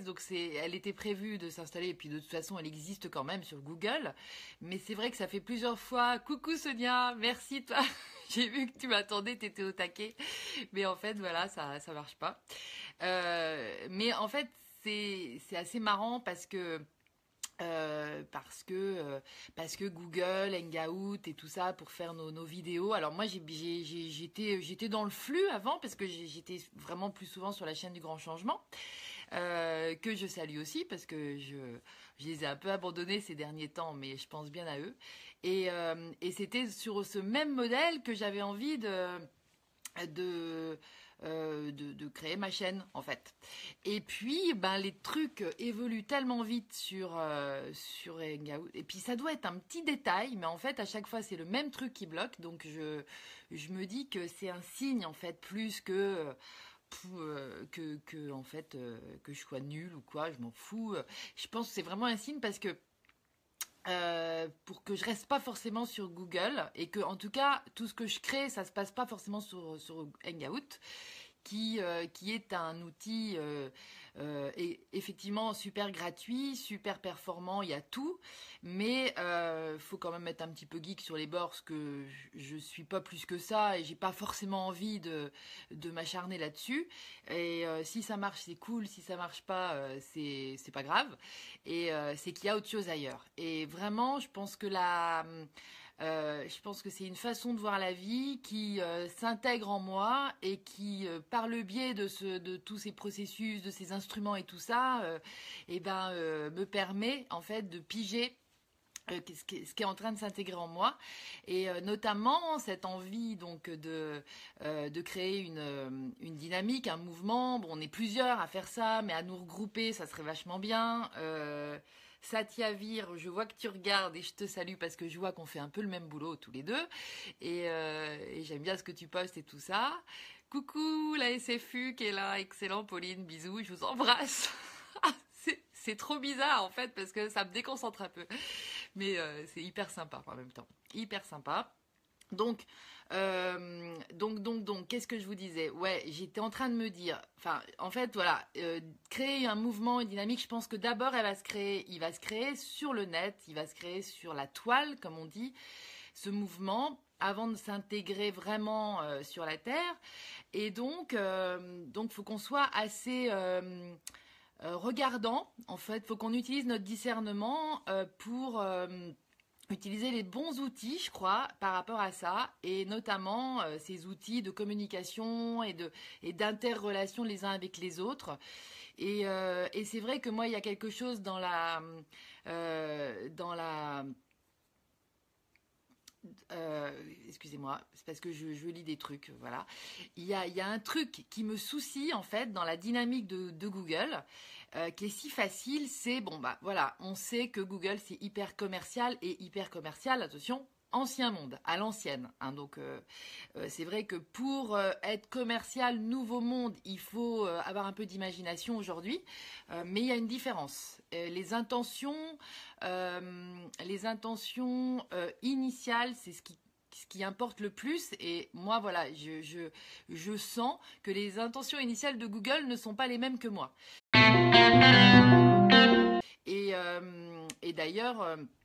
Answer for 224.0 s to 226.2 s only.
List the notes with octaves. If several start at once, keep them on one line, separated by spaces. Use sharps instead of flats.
B2 A3
F4
A#3 F4
B2
C4
G3 B3
B2
F4
G3
A#3 C4
F4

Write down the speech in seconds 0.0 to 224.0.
Donc, c'est, elle était prévue de s'installer et puis de toute façon, elle existe quand même sur Google. Mais c'est vrai que ça fait plusieurs fois. Coucou Sonia, merci toi. J'ai vu que tu m'attendais, t'étais au taquet. Mais en fait, voilà, ça, ça marche pas. Euh, mais en fait, c'est, c'est assez marrant parce que euh, parce que euh, parce que Google, Hangout et tout ça pour faire nos, vidéos. Alors moi j'étais dans le flux avant parce que j'étais vraiment plus souvent sur la chaîne du Grand Changement euh, que je salue aussi parce que je les ai un peu abandonnés ces derniers temps, mais je pense bien à eux. Et euh, c'était sur ce même modèle que j'avais envie de, euh, de, créer ma chaîne en fait. Et puis ben les trucs évoluent tellement vite sur euh, sur Hangout. Et puis ça doit être un petit détail mais en fait à chaque fois c'est le même truc qui bloque. Donc je je me dis que c'est un signe en fait plus que euh, que, que en fait euh, que je sois nulle ou quoi. Je m'en fous. Je pense que c'est vraiment un signe parce que euh, pour que je reste pas forcément sur Google et que en tout cas tout ce que je crée ça se passe pas forcément sur sur Hangout qui euh, qui est un outil euh, euh, effectivement super gratuit super performant il y a tout. Mais euh, faut quand même être un petit peu geek sur les bords parce que je, je suis pas plus que ça et j'ai pas forcément envie de de m'acharner là-dessus. Et si ça marche c'est cool. Si ça marche pas c'est c'est pas grave. Et c'est qu'il y a autre chose ailleurs. Et vraiment, je pense que la, euh, je pense que c'est une façon de voir la vie qui euh, s'intègre en moi et qui, euh, par le biais de tous ces processus, de ces instruments et tout ça, eh ben, me permet en fait de piger ce qui est- en train de s'intégrer en moi. Et notamment cette envie donc de de créer une une dynamique un mouvement. Bon on est plusieurs à faire ça mais à nous regrouper ça serait vachement bien Satya Vir, je vois que tu regardes et je te salue parce que je vois qu'on fait un peu le même boulot tous les deux et, euh, et j'aime bien ce que tu postes et tout ça. Coucou la SFU qui est là, excellent Pauline, bisous, je vous embrasse. C'est- C'est trop bizarre en fait parce que ça me déconcentre un peu. Mais euh, c'est hyper sympa en même temps. Hyper sympa. Donc, euh, donc, donc, donc, qu'est-ce que je vous disais? Ouais, j'étais en train de me dire, en fait, voilà, euh, créer un mouvement, une dynamique. Je pense que d'abord, elle va se créer, il va se créer sur le net, il va se créer sur la toile, comme on dit, ce mouvement avant de s'intégrer vraiment euh, sur la terre. Et donc, donc, faut qu'on soit assez regardant. En fait, faut qu'on utilise notre discernement pour utiliser les bons outils, je crois, par rapport à ça, et notamment euh, ces outils de communication et de d'interrelation les uns avec les autres. Et, euh, et c'est vrai que moi, il y a quelque chose dans la euh, dans la excusez-moi, c'est parce que je, lis des trucs, voilà. Il y, a, un truc qui me soucie en fait dans la dynamique de, Google, qui est si facile, c'est bon bah voilà, on sait que Google c'est hyper commercial et hyper commercial, attention, ancien monde, à l'ancienne. Hein. donc euh, euh, c'est vrai que pour euh, être commercial, nouveau monde, il faut avoir un peu d'imagination aujourd'hui, mais il y a une différence. les intentions, les intentions initiales, c'est ce qui ce qui importe le plus. Et moi, voilà, je, je, je, sens que les intentions initiales de Google ne sont pas les mêmes que moi.